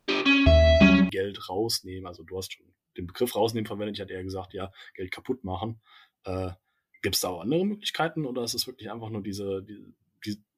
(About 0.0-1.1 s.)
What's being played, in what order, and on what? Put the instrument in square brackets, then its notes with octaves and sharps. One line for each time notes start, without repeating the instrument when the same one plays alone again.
[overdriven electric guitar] D3 G4
C#4
[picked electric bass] D#2 [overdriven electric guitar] E5
[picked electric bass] F#3 G3 [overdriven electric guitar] C#4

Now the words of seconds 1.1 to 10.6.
Geld rausnehmen. Also du hast schon den Begriff rausnehmen verwendet. Ich hatte eher gesagt, ja, Geld kaputt machen. Äh, Gibt es da auch andere Möglichkeiten oder ist es wirklich einfach nur diese, die,